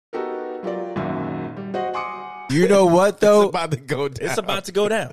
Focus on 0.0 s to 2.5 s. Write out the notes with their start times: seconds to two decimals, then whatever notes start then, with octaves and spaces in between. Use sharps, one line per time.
0.13 B3 D#4 F#4 G4 A4 A#4
0.63 F#3 F4 G4 A#4 D5
0.96 G#1 F#2 A#2 F#4 E5
1.57 G3
1.74 F#4 C5 D#5 F#5
1.93 F#5 G#5 C6 D6 D#6 C#7